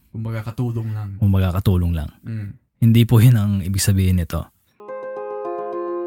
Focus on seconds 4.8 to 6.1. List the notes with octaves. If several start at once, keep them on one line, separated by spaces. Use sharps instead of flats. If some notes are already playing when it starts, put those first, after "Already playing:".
Already playing: G#3
C5
C5
G#4
G#4
F4
G#3
F4
F4